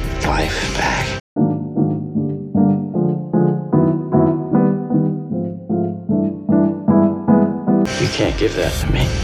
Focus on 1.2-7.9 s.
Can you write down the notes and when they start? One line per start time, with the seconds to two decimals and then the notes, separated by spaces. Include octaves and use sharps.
1.36 G#2 D#3 F#3 A#3 D4
1.75 G#2 D#3 F#3 A#3 D4
2.15 G2 D3 G3 A#3 D4
2.55 G2 D3 G3 A#3 D4
2.94 D3 F3 G#3
3.33 D3 F3 G#3
3.73 F#2 D#3 F#3 B3 E4
4.12 F#2 D#3 F#3 B3 E4
4.51 D#3 G3 B3
4.90 D#3 G3 B3
5.30 G#2 F3 A3 C4 F4
5.69 G#2 F3 A3 C4 F4
6.09 G2 E3 A3 D4
6.49 G2 E3 A3 D4
6.88 G2 E3 G#3 B3 E4
7.28 G2 E3 G#3 B3 E4
7.66 E3 G3 B3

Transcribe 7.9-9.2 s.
You can't give that to me.